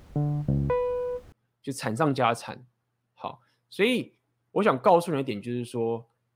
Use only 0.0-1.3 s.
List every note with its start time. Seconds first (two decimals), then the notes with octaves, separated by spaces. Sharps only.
0.16 D3
0.48 C#2
0.70 B4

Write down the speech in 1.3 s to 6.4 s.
就惨上加惨。好，所以我想告诉你一点，就是说，